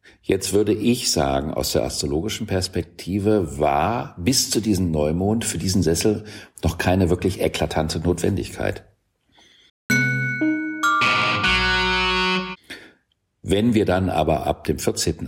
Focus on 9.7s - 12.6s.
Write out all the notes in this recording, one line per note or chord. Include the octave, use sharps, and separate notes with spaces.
C3 G#3 B3 F#6 C#7
D#4
D6 F6
G#2 B2
A#1 F#3 F#6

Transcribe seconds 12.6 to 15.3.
Wenn wir dann aber ab dem 14.